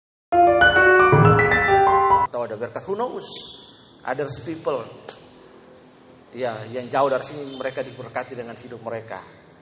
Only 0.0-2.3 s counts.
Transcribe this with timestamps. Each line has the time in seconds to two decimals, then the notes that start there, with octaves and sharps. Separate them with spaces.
0.32 F4
0.47 D5
0.61 F#6
0.76 F#4
0.99 D6
1.12 E1
1.25 E6
1.39 B6
1.52 A6
1.68 G4
1.87 C6
2.10 B5